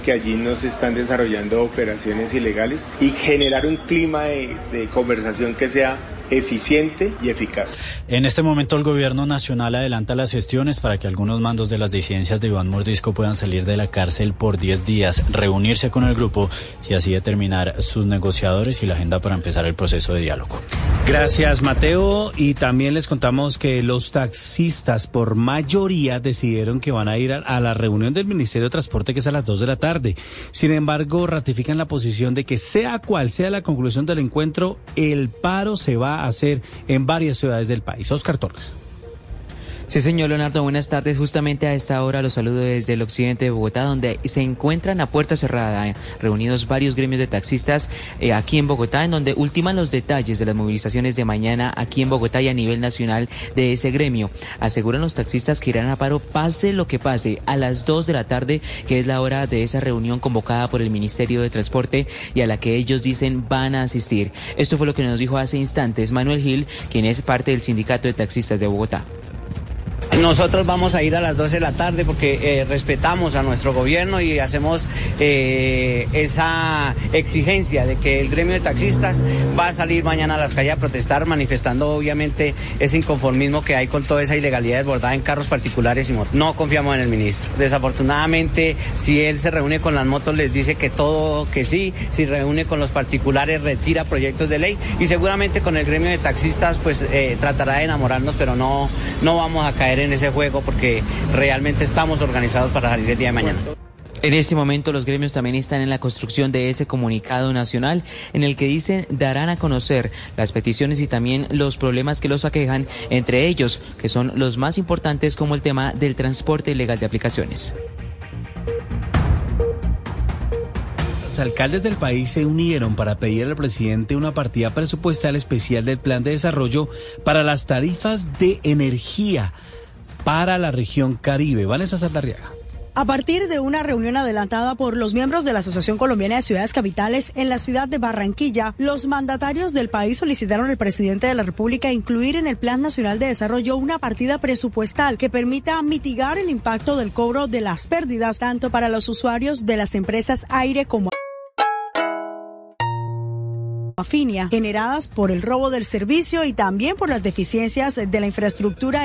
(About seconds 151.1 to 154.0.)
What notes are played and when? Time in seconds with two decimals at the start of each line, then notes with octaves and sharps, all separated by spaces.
151.12 C#5
151.58 A4 G5 G#5
151.95 G#3 E4 F#5
152.80 A#2 A#5
153.07 A#2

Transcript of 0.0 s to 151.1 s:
que allí no se están desarrollando operaciones ilegales y generar un clima de, de conversación que sea eficiente y eficaz. En este momento el gobierno nacional adelanta las gestiones para que algunos mandos de las disidencias de Iván Mordisco puedan salir de la cárcel por 10 días, reunirse con el grupo y así determinar sus negociadores y la agenda para empezar el proceso de diálogo. Gracias Mateo y también les contamos que los taxistas por mayoría decidieron que van a ir a, la reunión del Ministerio de Transporte que es a las 2 de la tarde. Sin embargo, ratifican la posición de que sea cual sea la conclusión del encuentro, el paro se va a hacer en varias ciudades del país. Oscar Torres. Sí, señor Leonardo, buenas tardes. Justamente a esta hora los saludo desde el occidente de Bogotá, donde se encuentran a puerta cerrada eh, reunidos varios gremios de taxistas eh, aquí en Bogotá, en donde ultiman los detalles de las movilizaciones de mañana aquí en Bogotá y a nivel nacional de ese gremio. Aseguran los taxistas que irán a paro pase lo que pase a las 2 de la tarde, que es la hora de esa reunión convocada por el Ministerio de Transporte y a la que ellos dicen van a asistir. Esto fue lo que nos dijo hace instantes Manuel Gil, quien es parte del Sindicato de Taxistas de Bogotá. Nosotros vamos a ir a las 12 de la tarde porque eh, respetamos a nuestro gobierno y hacemos eh, esa exigencia de que el gremio de taxistas va a salir mañana a las calles a protestar, manifestando obviamente ese inconformismo que hay con toda esa ilegalidad desbordada en carros particulares y motos. No confiamos en el ministro. Desafortunadamente, si él se reúne con las motos, les dice que todo, que sí, si reúne con los particulares, retira proyectos de ley y seguramente con el gremio de taxistas, pues eh, tratará de enamorarnos, pero no, no vamos a caer en en ese juego porque realmente estamos organizados para salir el día de mañana. En este momento los gremios también están en la construcción de ese comunicado nacional en el que dicen darán a conocer las peticiones y también los problemas que los aquejan, entre ellos que son los más importantes como el tema del transporte ilegal de aplicaciones. Los alcaldes del país se unieron para pedir al presidente una partida presupuestal especial del plan de desarrollo para las tarifas de energía para la región Caribe. Vanessa Saldarriaga. A partir de una reunión adelantada por los miembros de la Asociación Colombiana de Ciudades Capitales en la ciudad de Barranquilla, los mandatarios del país solicitaron al presidente de la República incluir en el Plan Nacional de Desarrollo una partida presupuestal que permita mitigar el impacto del cobro de las pérdidas tanto para los usuarios de las empresas aire como